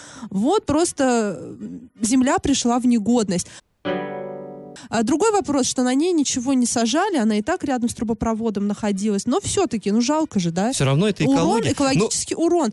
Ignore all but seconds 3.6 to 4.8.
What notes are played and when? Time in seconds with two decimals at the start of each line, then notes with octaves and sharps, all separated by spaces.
3.85 D3 F#3 G3 B3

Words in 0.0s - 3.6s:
Вот просто земля пришла в негодность.